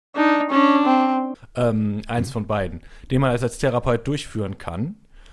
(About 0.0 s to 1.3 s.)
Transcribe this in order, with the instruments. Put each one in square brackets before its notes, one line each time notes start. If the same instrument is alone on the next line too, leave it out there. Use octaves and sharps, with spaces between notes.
[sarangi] D4 [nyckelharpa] D#4
[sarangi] C#4 [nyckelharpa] D4
[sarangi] C4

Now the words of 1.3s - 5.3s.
Ähm, eins mhm. von beiden, den man als, als Therapeut durchführen kann.